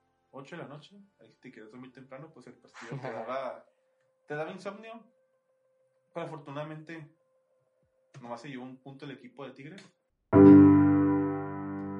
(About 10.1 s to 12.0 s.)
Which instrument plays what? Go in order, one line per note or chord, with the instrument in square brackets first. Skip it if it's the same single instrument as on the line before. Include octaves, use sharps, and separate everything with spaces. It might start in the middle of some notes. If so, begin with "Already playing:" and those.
[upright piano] G2 D3 G3